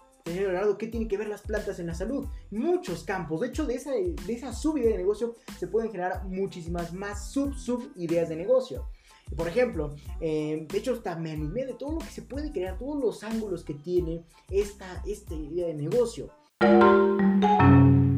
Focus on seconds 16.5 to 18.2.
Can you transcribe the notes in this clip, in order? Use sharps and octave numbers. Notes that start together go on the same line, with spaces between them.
G#3 F4 A#4 D5 F#5
G4 A#5 C6 F6
G3
G#4 F#5 G#5
F#2 C3 F#3 C#4